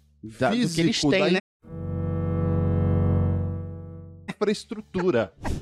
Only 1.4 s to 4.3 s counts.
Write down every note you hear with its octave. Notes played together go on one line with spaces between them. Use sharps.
F#1 E3